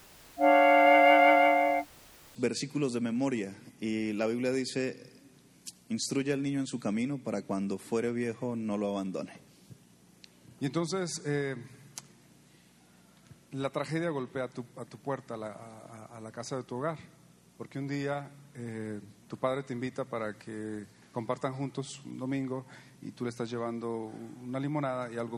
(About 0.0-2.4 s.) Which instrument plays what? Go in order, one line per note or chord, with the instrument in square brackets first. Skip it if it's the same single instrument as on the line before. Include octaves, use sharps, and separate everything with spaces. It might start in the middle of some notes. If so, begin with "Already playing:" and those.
[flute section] D4 C#5 F5 F#5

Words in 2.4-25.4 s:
versículos de memoria. Y la Biblia dice Instruye al niño en su camino para cuando fuere viejo no lo abandone. Y entonces eh, la tragedia golpea a tu, a tu puerta, a la, a- a la casa de tu hogar, porque un día eh, tu padre te invita para que compartan juntos un domingo y tú le estás llevando una limonada y algo